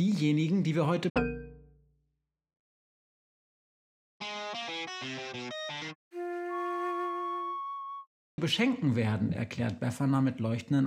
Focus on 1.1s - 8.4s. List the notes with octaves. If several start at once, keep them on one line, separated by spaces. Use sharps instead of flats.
A#1 D3 B3 A#4 G6 D#7
G#3
A#3
E3
F#4
C3
C3
B2
D#5
D3
D#3
F4
C#6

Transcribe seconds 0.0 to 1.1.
diejenigen, die wir heute